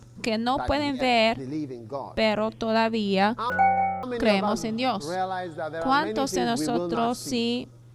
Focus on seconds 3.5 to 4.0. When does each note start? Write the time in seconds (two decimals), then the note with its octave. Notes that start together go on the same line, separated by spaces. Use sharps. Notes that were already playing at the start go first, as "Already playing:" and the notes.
Already playing: F#2 C5
3.59 G5
3.77 G5